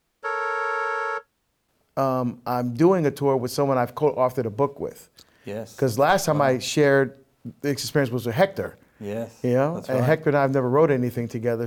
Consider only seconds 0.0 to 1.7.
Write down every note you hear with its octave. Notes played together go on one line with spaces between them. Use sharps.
A4 A#4 C#5